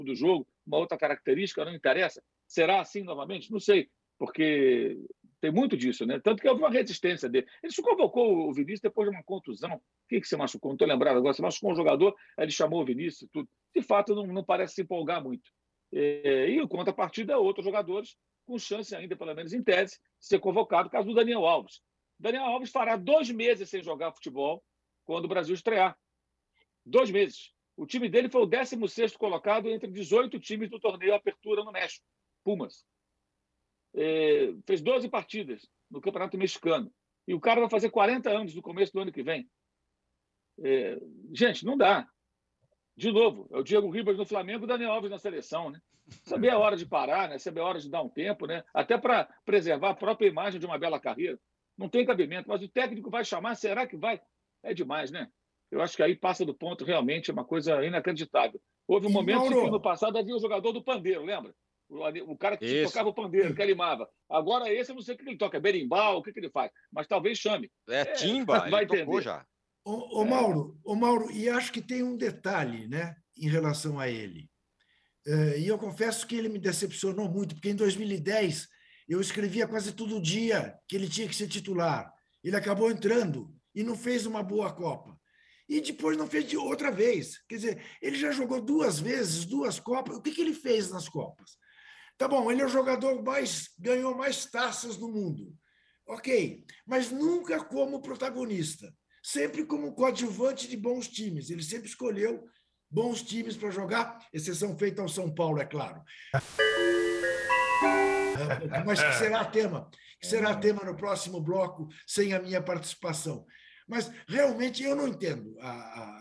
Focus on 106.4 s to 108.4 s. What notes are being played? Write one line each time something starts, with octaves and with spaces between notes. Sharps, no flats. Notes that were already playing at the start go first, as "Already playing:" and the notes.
A4 C#5 G#6 A6 B6 F#7
F4
C5 G#6 A#6
B5 C#6 B6 E7 F7
D4 G4 E5 G5 F#6 D7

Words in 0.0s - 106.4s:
do jogo, uma outra característica, não interessa. Será assim novamente? Não sei, porque tem muito disso, né? Tanto que houve uma resistência dele. Ele se convocou o Vinícius depois de uma contusão. O que, que você machucou? Não estou lembrado agora. Você machucou um jogador, ele chamou o Vinícius tudo. De fato, não, não parece se empolgar muito. É, e o contrapartida é outros jogadores com chance ainda, pelo menos em tese, de ser convocado, caso do Daniel Alves. Daniel Alves fará dois meses sem jogar futebol quando o Brasil estrear. Dois meses. O time dele foi o 16 colocado entre 18 times do torneio Apertura no México. Pumas é, fez 12 partidas no Campeonato Mexicano. E o cara vai fazer 40 anos no começo do ano que vem. É, gente, não dá. De novo, é o Diego Ribas no Flamengo e o Daniel Alves na seleção, né? Saber a hora de parar, né? Saber a hora de dar um tempo, né? Até para preservar a própria imagem de uma bela carreira. Não tem cabimento, mas o técnico vai chamar, será que vai? É demais, né? Eu acho que aí passa do ponto, realmente, é uma coisa inacreditável. Houve um e momento que no passado havia o jogador do pandeiro, lembra? O, cara que Isso. tocava o pandeiro, que animava. Agora esse eu não sei o que ele toca, é berimbau, o que, que ele faz, mas talvez chame. É, é timba, vai ele entender. já. Ô, ô, Mauro, ô Mauro, e acho que tem um detalhe, né, em relação a ele. É, e eu confesso que ele me decepcionou muito, porque em 2010 eu escrevia quase todo dia que ele tinha que ser titular. Ele acabou entrando e não fez uma boa Copa. E depois não fez de outra vez. Quer dizer, ele já jogou duas vezes, duas Copas. O que, que ele fez nas Copas? Tá bom, ele é o jogador mais ganhou mais taças no mundo. Ok, mas nunca como protagonista, sempre como coadjuvante de bons times. Ele sempre escolheu bons times para jogar, exceção feita ao São Paulo, é claro.